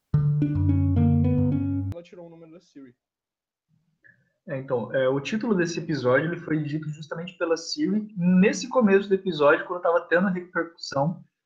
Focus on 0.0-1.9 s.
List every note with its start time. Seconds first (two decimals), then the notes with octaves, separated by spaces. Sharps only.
0.14 D3
0.42 D4
0.55 F#2
0.69 C#4
0.96 D3 A#3
1.24 B3
1.38 G2
1.52 C#4